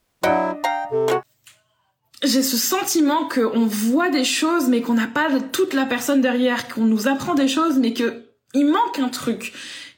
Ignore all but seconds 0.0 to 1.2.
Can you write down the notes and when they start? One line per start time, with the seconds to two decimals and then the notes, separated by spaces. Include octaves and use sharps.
0.23 F#3 D4 E4 F#4 D#5 F#5 G5
0.64 F5 G5 A#5
0.91 C3 A4
1.08 E3 G#3 F#4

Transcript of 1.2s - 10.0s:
j'ai ce sentiment qu'on voit des choses mais qu'on n'a pas toute la personne derrière, qu'on nous apprend des choses mais que il manque un truc.